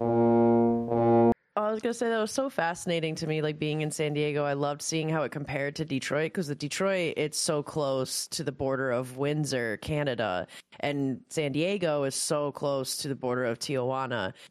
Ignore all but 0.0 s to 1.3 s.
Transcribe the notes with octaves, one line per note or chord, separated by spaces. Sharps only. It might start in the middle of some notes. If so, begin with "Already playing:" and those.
Already playing: A#2
A#2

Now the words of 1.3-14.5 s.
Oh, I was gonna say that was so fascinating to me, like being in San Diego. I loved seeing how it compared to Detroit because the Detroit it's so close to the border of Windsor, Canada, and San Diego is so close to the border of Tijuana.